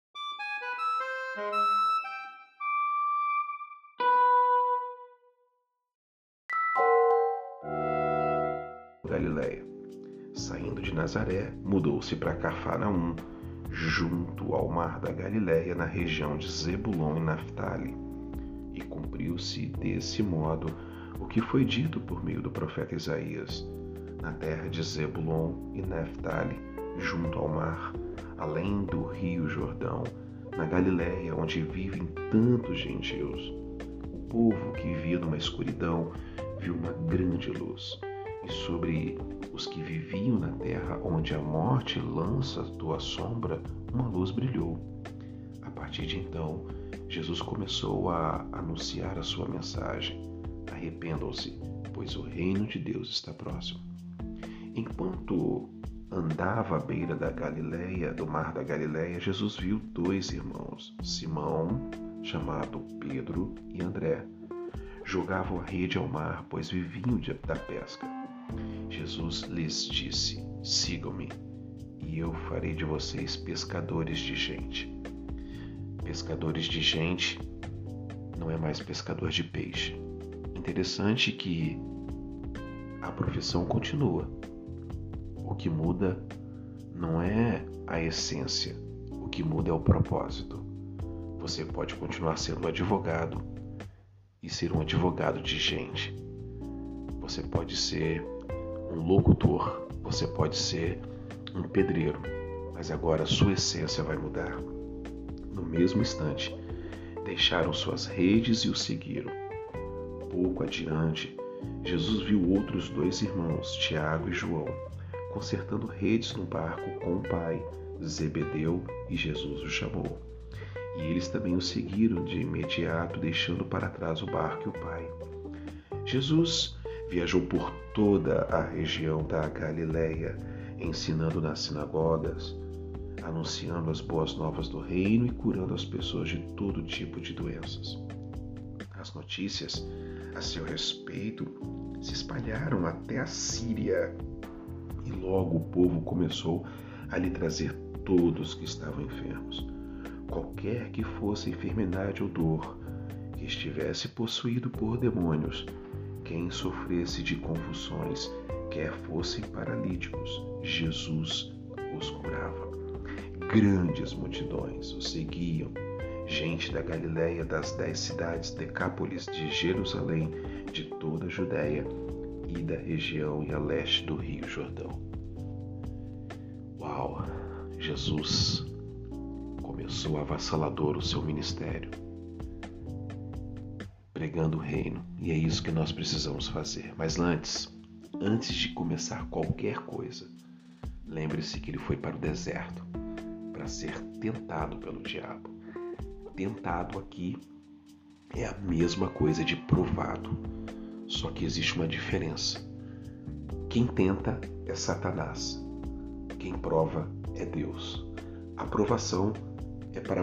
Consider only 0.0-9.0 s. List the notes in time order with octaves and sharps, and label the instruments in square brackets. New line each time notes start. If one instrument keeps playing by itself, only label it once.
[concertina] D6
G#5
B4
E6
C5
G#3
E6
G5
[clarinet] D6
[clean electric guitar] B4
[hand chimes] E6 B6
A#4 C#5 F#5 G5 C6
G5
[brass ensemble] D#2 F#4 B4 E5 F5